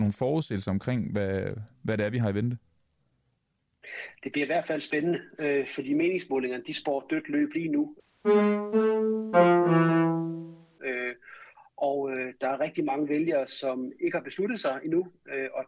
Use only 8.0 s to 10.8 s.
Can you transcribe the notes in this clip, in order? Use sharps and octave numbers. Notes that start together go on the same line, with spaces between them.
G#3
A3
F3
E3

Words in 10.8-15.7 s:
Øh, og øh, der er rigtig mange vælgere, som ikke har besluttet sig endnu, øh, og